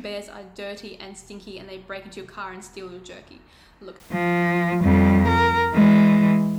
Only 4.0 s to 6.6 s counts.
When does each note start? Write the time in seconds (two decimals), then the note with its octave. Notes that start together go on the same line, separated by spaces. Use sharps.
4.12 F3
4.82 F2 G3
5.27 A#4
5.74 E3 G#3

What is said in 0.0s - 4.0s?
bears are dirty and stinky and they break into your car and steal your jerky? Look,